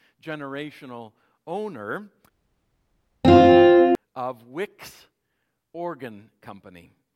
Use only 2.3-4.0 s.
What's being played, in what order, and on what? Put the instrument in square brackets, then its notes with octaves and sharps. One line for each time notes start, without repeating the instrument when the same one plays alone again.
[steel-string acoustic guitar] C4 F4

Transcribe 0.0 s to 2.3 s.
generational owner